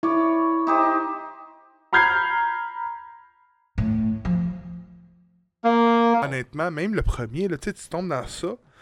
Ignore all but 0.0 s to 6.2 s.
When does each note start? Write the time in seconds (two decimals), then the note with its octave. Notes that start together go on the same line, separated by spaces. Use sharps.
0.03 E4 C#5 D5
0.67 D#4 G4 C5
1.93 A#5 B5 F6 G6 G#6 C7
3.78 A2
4.25 F3
5.64 A#3